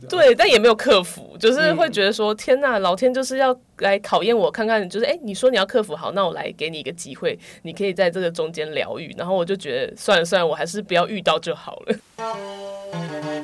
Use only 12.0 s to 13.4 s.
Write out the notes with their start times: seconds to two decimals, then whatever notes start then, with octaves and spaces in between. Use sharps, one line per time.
12.18 A3
12.33 G3
12.93 E3
13.08 D3
13.22 D3